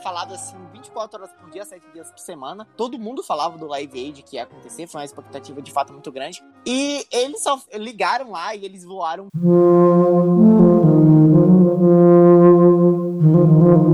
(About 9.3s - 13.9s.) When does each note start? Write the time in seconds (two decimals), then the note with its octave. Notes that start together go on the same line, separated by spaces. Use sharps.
9.34 D#3
9.40 F3
10.36 A3
10.59 F3
10.83 D#3
11.31 F3
11.46 F#3
11.61 F3
11.78 F3
13.20 D#3
13.34 F3
13.47 D#3
13.61 F3
13.75 D#3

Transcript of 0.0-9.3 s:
falado assim 24 horas por dia, 7 dias por semana. Todo mundo falava do Live Aid que ia acontecer, foi uma expectativa de fato muito grande. E eles só ligaram lá e eles voaram